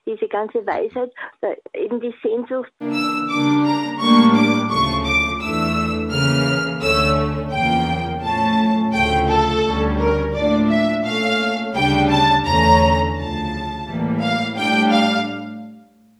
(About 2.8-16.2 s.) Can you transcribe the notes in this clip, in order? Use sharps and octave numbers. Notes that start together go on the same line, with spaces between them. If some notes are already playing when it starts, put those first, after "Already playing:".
Already playing: C#3 E3 A#3 D4
E6
C#3 G3 A#3 D4 D6
A#5
A2 G3 A#3 D4 C#6
D6
D2 C#3 F3 A3 C#6
D6
E2 E3 A3 D4 E6
C#3 E3 A#3 F6
D2 D3 A3 C#4 E6
E2 C#3 F3 A#3 G5
A2 F3 A3 C#4 A5
D2 C#3 F3 A3 G5
A4
D2 D3 G3 C#4
A#4
A2 F3 A#3 D4 D5
E5
A#2 A3 C#4 F5
D2 C#3 G3 D4 G5
A5
E2 D3 A3 C#4 A#5
D2 C#3 F3 A5
A2 E3 G3 A#3
F5
A2 G3 D4 G5
F5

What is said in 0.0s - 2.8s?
diese ganze Weisheit, äh, eben die Sehnsucht